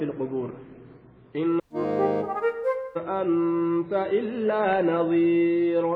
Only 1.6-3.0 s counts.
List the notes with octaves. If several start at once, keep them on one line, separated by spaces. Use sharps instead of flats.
G#2 D#3 A#3 D#4 F4
G4
G#4
G4
G#4
A#4
C5